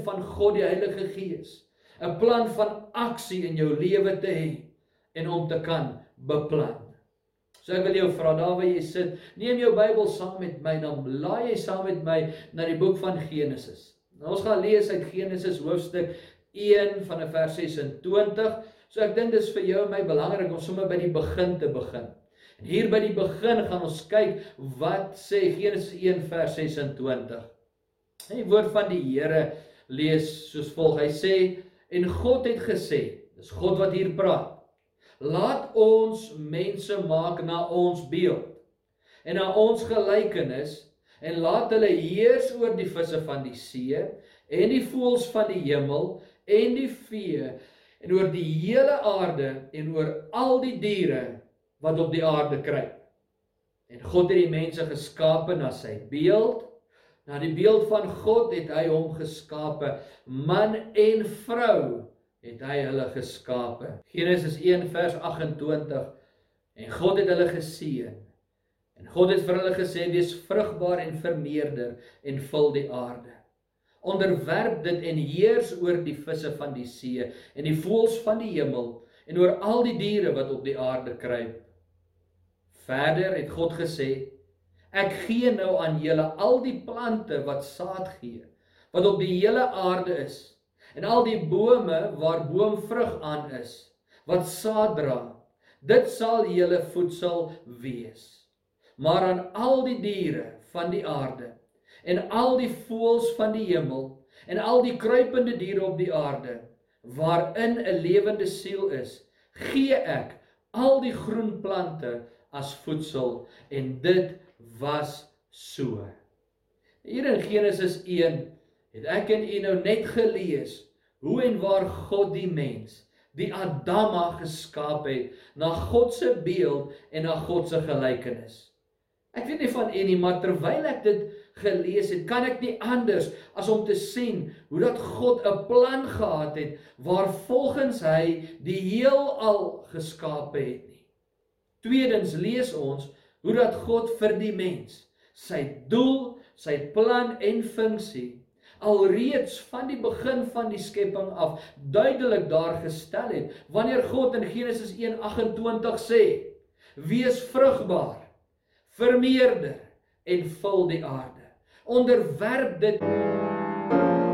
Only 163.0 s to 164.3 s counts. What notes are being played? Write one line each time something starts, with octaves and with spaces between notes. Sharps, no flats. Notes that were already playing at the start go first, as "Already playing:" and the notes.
Already playing: G2 E3 G#3
C#3 F3 A#3 C#4 F4